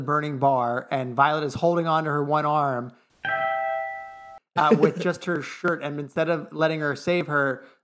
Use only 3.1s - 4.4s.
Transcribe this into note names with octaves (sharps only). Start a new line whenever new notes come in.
E5 G5